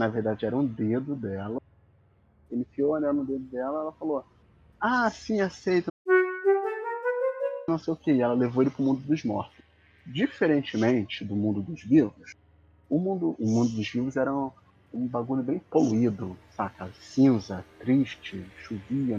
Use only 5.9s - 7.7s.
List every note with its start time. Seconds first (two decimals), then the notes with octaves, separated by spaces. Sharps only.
6.08 F#4
6.45 G4
6.64 A4
6.83 A#4
7.02 B4
7.21 C5
7.39 B4 C#5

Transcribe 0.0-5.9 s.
na verdade era um dedo dela, ele enfiou o anel no dedo dela ela falou: Ah, sim, aceito,